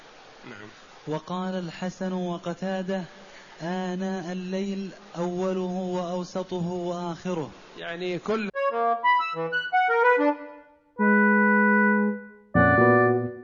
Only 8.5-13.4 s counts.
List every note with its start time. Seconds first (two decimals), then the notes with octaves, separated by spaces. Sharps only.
8.55 C#5
8.71 A#3
9.04 B5
9.20 E6
9.35 E3
9.53 F#6
9.73 F#5
9.89 A#4
10.03 B4
10.19 D4
10.99 G#3 B4
12.55 F2 A#2 C#4 D5 F#5
12.78 A#2 B3 F#4